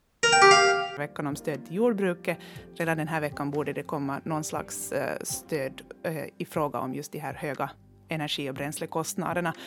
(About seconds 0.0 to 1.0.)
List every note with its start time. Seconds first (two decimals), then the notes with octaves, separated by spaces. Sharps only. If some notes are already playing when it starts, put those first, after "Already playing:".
0.23 A#4
0.33 G5
0.42 G4
0.51 F5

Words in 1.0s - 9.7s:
veckan om stöd till jordbruket. Redan den här veckan borde det komma någon slags eh, stöd eh, i fråga om just de här höga energi och bränslekostnaderna.